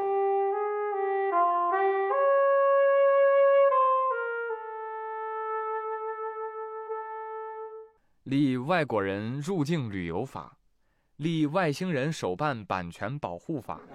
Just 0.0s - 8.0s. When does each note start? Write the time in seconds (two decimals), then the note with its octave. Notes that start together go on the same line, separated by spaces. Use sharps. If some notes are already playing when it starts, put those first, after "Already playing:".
Already playing: G4
0.53 G#4
0.93 G4
1.32 F4
1.72 G4
2.12 C#5
3.71 C5
4.11 A#4
4.50 A4
6.90 A4